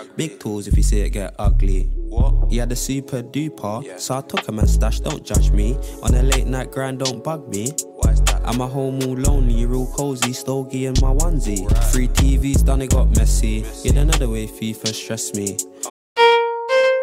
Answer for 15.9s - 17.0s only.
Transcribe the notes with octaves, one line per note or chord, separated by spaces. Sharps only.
A#4
C5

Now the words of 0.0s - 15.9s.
Big tools if you see it get ugly. He had a super duper, so I took him and. Don't judge me. On a late night grind, don't bug me. I'm a home all lonely, real cozy, stogie in my onesie. Free TVs done, it got messy. Yeah, another way FIFA stress me.